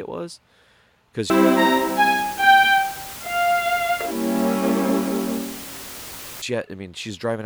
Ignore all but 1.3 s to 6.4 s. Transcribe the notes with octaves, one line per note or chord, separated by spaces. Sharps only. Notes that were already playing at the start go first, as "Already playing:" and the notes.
Already playing: G3 C4 E4
A#5
G#5
G5
F5
G3 A#3 C#4 E4